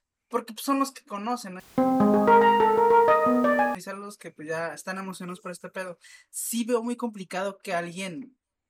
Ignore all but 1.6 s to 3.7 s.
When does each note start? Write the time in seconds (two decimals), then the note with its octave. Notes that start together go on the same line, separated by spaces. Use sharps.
1.78 C4
2.00 G#3
2.14 G#4
2.28 A#4
2.41 A#5
2.60 A4
2.78 A#4
2.90 A#4
3.08 D#5
3.26 B3
3.44 D5
3.59 G#5